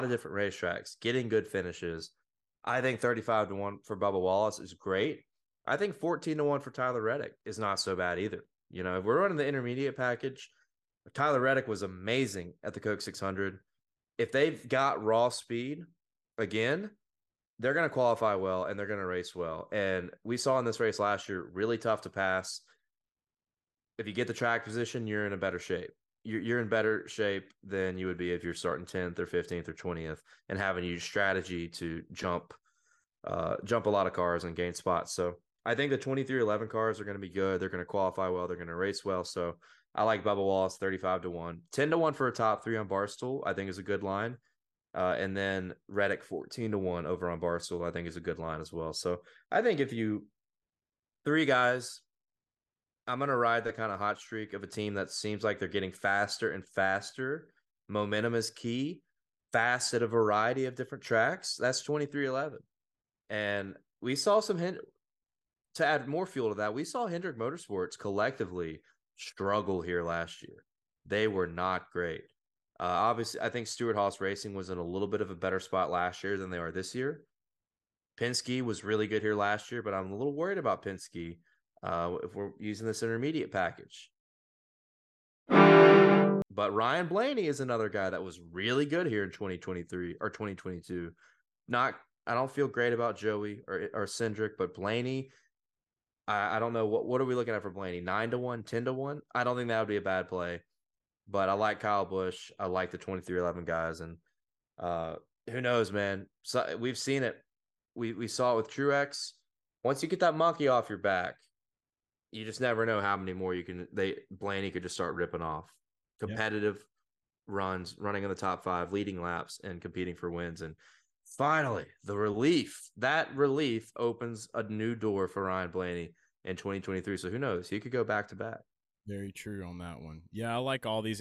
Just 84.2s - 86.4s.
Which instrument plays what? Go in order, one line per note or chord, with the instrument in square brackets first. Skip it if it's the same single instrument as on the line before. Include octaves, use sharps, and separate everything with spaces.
[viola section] D3 E3 G3 F4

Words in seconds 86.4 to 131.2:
But Ryan Blaney is another guy that was really good here in 2023 or 2022. Not, I don't feel great about Joey or or Cindric, but Blaney. I, I don't know what what are we looking at for Blaney? Nine to one, 10 to one. I don't think that would be a bad play. But I like Kyle Busch. I like the 23XI guys, and uh, who knows, man? So we've seen it. We we saw it with Truex. Once you get that monkey off your back, you just never know how many more you can. They Blaney could just start ripping off competitive runs, running in the top five, leading laps, and competing for wins. And finally, the relief that relief opens a new door for Ryan Blaney in 2023. So who knows? He could go back to back. Very true on that one. Yeah, I like all these.